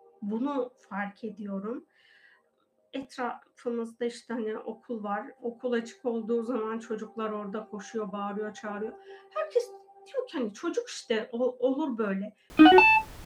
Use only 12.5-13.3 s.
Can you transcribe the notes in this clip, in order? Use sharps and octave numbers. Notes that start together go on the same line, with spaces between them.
D#4
F#5
F#4
A5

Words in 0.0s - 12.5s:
Bunu fark ediyorum. Etrafımızda işte hani okul var. Okul açık olduğu zaman çocuklar orada koşuyor, bağırıyor, çağırıyor. Herkes diyor ki hani çocuk işte olur böyle.